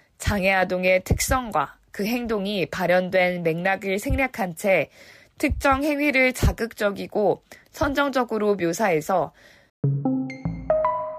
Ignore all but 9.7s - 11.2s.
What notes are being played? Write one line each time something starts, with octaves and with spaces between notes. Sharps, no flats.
C#3
C4
C7
A1
D#5
B5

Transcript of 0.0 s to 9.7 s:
장애 아동의 특성과 그 행동이 발현된 맥락을 생략한 채 특정 행위를 자극적이고 선정적으로 묘사해서